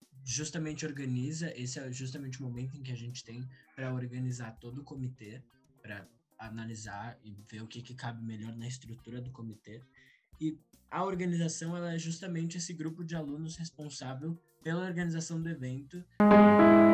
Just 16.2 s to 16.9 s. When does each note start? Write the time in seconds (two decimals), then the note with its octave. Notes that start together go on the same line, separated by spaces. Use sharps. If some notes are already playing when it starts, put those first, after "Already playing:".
Already playing: G#3
16.31 G#3
16.59 E4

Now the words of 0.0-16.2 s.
justamente organiza, esse é justamente o momento em que a gente tem para organizar todo o comitê, para analisar e ver o que, que cabe melhor na estrutura do comitê. E a organização ela é justamente esse grupo de alunos responsável pela organização do evento,